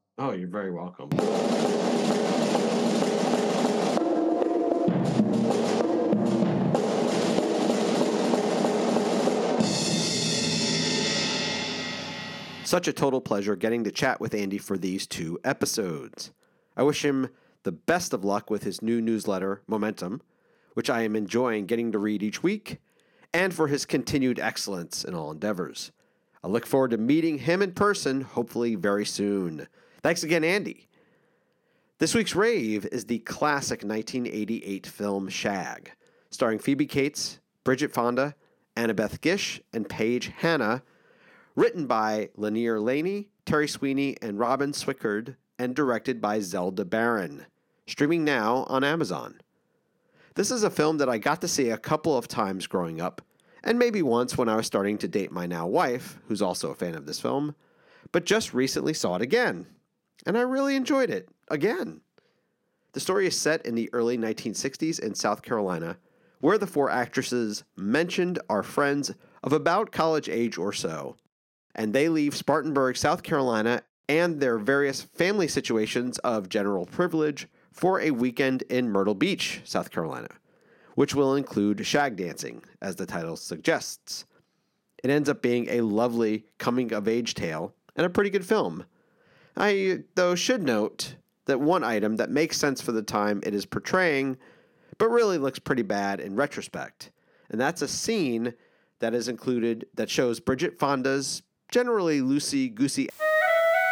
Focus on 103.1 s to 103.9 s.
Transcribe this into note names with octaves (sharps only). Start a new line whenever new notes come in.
D#5
F#5
E5
F#5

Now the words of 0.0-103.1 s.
Oh, you're very welcome. Such a total pleasure getting to chat with Andy for these two episodes. I wish him the best of luck with his new newsletter, Momentum, which I am enjoying getting to read each week, and for his continued excellence in all endeavors. I look forward to meeting him in person, hopefully very soon. Thanks again, Andy. This week's rave is the classic 1988 film Shag, starring Phoebe Cates, Bridget Fonda, Annabeth Gish, and Page Hannah, written by Lanier Laney, Terry Sweeney, and Robin Swicord, and directed by Zelda Barron. Streaming now on Amazon. This is a film that I got to see a couple of times growing up, and maybe once when I was starting to date my now wife, who's also a fan of this film, but just recently saw it again. And I really enjoyed it, again. The story is set in the early 1960s in South Carolina, where the four actresses mentioned are friends of about college age or so. And they leave Spartanburg, South Carolina, and their various family situations of general privilege for a weekend in Myrtle Beach, South Carolina, which will include shag dancing, as the title suggests. It ends up being a lovely coming of age tale and a pretty good film. I, though, should note that one item that makes sense for the time it is portraying, but really looks pretty bad in retrospect, and that's a scene that is included that shows Bridget Fonda's generally loosey goosey